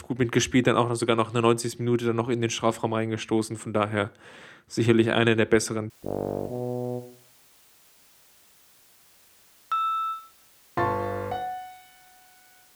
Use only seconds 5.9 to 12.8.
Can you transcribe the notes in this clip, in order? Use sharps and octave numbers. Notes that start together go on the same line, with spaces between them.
G1
B2
E6
G1 F4 A5 C6 C#6 A6
F#5